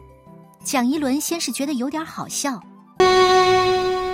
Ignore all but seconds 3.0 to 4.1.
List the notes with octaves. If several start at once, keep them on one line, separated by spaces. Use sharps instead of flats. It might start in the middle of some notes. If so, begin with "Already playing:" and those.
Already playing: F#4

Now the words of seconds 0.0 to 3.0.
蒋一伦先是觉得有点好笑，